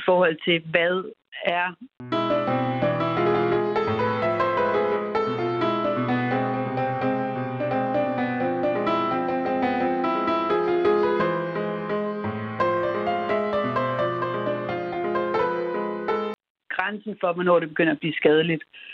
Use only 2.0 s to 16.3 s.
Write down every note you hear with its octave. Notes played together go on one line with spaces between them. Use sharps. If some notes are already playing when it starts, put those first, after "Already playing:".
Already playing: B2
G#3 E4
D4
B2 C4
E3 D4
E4
G#3 F4
G#4
F4
G#3 G#4
A4
A2
B4
F3 E5
C5
G#3 B4
G#4
G#3
A4
B2
F4
G#3 E4
D4
B2
B3
G#3 C4
C4
C3
C4
G#3 C4
B2
D4
G#3 C4
D4
B2
B3
F3 C4
D4
G#3
E4
F3 C4
C4
G#3 C4
B3
F3 C4
E4
G#3
E4
F3 G#4
F4
G#3 G#4
B4
E3 C5
G#3
G#3
A2
F3 C5
D5
G#3
F5
G#3 E5
D5
B2
C5
F3 D5
C5
G#3
D4
F3 F4
F4
G#3
C5
A4
F3 B4
G#3
G#3 A4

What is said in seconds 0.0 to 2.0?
forhold til, hvad er